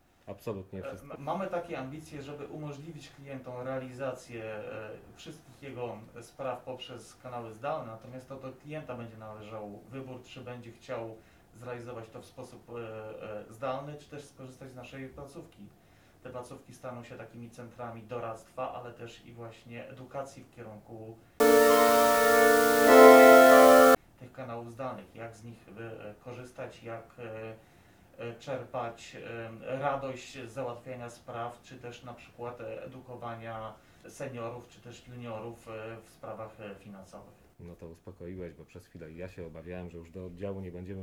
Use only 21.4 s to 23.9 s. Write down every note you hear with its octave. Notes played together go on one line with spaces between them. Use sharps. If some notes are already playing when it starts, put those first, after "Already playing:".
Already playing: A#3 D4 A4
A#5
C6
A#5
F5
C4 F4 A4 E5
E5
D5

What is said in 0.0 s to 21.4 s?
Absolutnie wszystko. E, Mamy takie ambicje, żeby umożliwić klientom realizację e, wszystkich jego spraw poprzez kanały zdalne, natomiast to do klienta będzie należał wybór, czy będzie chciał zrealizować to w sposób e, e, zdalny, czy też skorzystać z naszej placówki. Te placówki staną się takimi centrami doradztwa, ale też i właśnie edukacji w kierunku